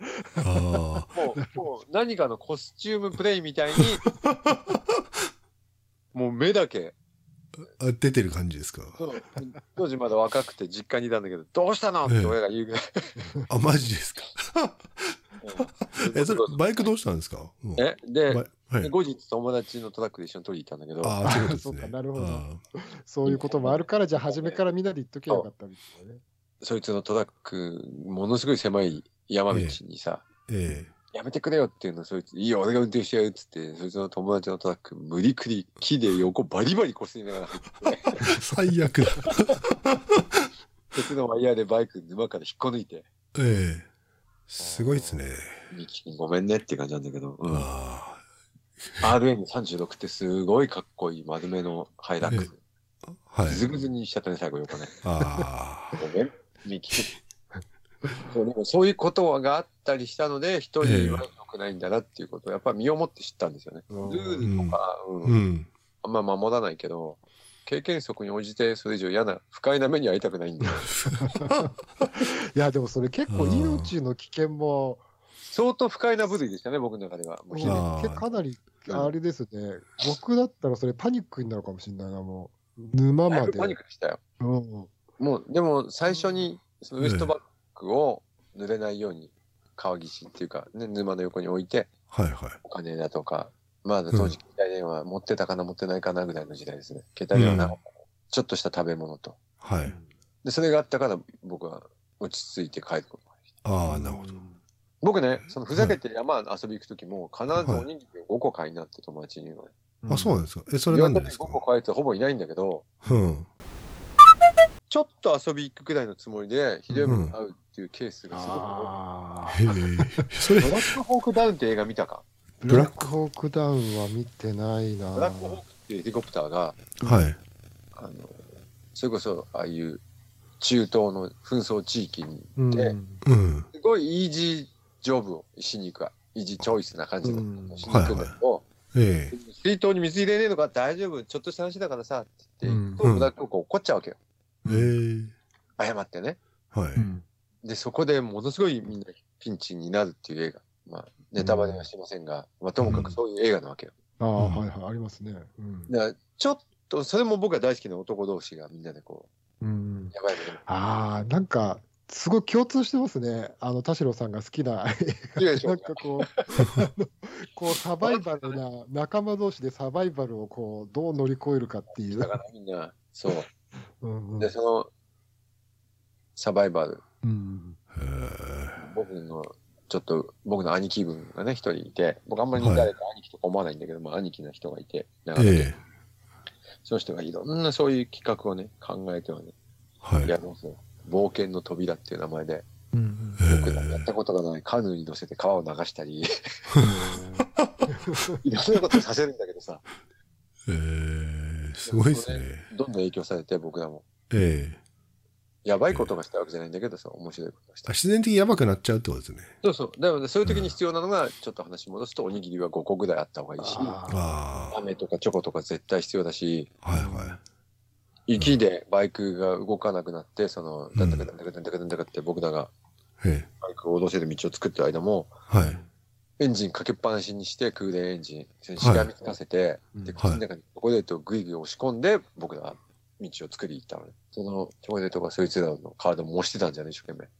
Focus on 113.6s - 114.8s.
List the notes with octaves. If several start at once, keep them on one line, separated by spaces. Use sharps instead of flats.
D6
E6
F5
E5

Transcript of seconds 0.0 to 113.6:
ああ。もう、もう何かのコスチュームプレイみたいに、もう目だけ、あ出てる感じですか？当時まだ若くて実家にいたんだけど、どうしたの？って親が言うぐらい。あ、マジですか？え、それ、バイクどうしたんですか？うんえで、はい。後日友達のトラックで一緒に取りに行ったんだけど、ああ、そういうことです そうかね。なるほどあそういうこともあるから、じゃあ初めからみんなで言っときゃよかったみたいなね。そいつのトラック、ものすごい狭い山道にさ、ーえやめてくれよっていうのをそいつ、いいよ、俺が運転してやるっつって、そいつの友達のトラック、無理くり木で横バリバリ擦りながら入ってきて、最悪だ。鉄のワイヤーでバイク沼から引っこ抜いて、ええすごいですね。ミキ君ごめんねって感じなんだけど、うん。あ RN36 ってすごいかっこいい丸めのハイラックス。あ。はいぐ。ずぐずにしちゃったね、最後横ね。ああ。ごめん、ミキ君。そうでもそういうことがあったりしたので、一人は良くないんだなっていうことを、やっぱり身をもって知ったんですよね。ルうんールとか、うんうん。あんま守らないけど、経験則に応じてそれ以上嫌な、不快な目に遭いたくないんで、いや、でもそれ結構命の危険も、相当不快な部類でしたね、僕の中では。かなり、あれですね。僕だったらそれパニックになるかもしれないな、もう。沼まで。パニックでしたよ。うん。もう、でも最初に、そのウエストバッグを濡れないように、川岸っていうか、ね、沼の横に置いて、はいはい。お金だとか、まだ当時、携帯電話持ってたかな、持ってないかなぐらいの時代ですね。携帯電話なかったちょっとした食べ物と。はい。で、それがあったから、僕は落ち着いて帰ることができた。ああ、なるほど。僕ね、そのふざけて山遊び行くときも、必ずおにぎりを5個買いなって友達に言うのね。あ、そうなんですか。え、それなんでですか？5個買えってほぼいないんだけど、うん。